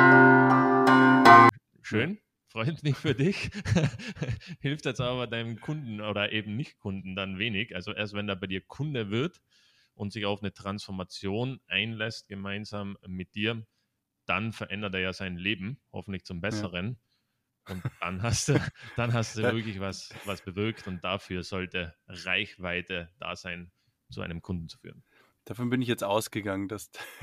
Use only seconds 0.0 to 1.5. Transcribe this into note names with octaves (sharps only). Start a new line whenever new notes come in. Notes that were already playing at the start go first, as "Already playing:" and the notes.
Already playing: C3 D4 F4
G3
C4 G4
C3 G3
A#2 C4 G4